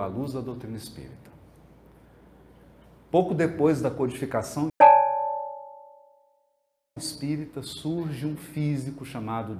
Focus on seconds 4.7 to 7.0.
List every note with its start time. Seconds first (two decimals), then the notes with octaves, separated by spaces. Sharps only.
4.80 C#5 D5 G#5 A5